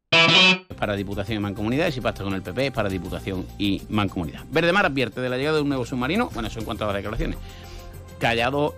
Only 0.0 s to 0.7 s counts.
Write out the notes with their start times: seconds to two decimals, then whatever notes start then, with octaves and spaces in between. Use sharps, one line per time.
0.13 E3
0.28 E3
0.35 F#3